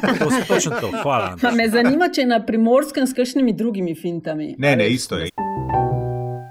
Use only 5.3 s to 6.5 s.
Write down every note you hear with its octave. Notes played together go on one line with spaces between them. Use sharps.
G3 A5
C2
A5
B2 G5
B2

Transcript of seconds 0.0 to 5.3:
to. Točno to. Hvala. Me zanima, če je na primorskem s kakšnimi drugimi fintami. Ne, ne, isto je.